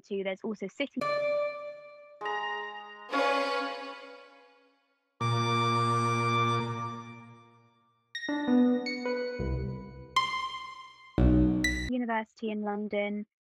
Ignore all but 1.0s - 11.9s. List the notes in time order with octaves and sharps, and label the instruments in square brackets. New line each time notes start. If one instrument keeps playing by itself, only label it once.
[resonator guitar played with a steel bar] D5
[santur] G#3 A#5
[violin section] C#4 B4 [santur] C#5 D5 F5
[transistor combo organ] A#2 [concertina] D6
[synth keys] A#6
D4
B3
C#7
B4
C2
[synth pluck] C6
B1
B6